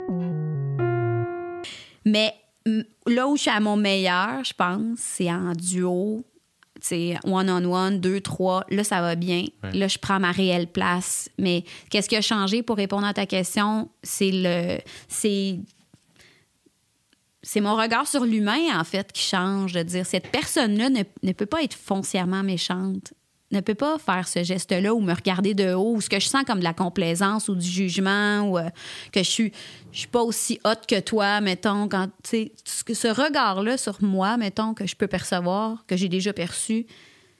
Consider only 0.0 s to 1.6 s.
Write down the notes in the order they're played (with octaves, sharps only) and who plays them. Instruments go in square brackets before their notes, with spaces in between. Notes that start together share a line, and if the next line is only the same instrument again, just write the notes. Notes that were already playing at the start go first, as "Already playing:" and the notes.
Already playing: [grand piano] F#4
[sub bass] F3
D#3
C#3
[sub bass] B2 [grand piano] F4
[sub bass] A#2